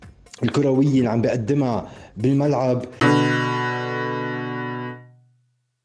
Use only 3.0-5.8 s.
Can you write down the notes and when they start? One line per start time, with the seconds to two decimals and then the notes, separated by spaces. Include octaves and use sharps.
3.01 B2 D3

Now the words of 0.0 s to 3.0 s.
الكروية اللي عم بيقدمها بالملعب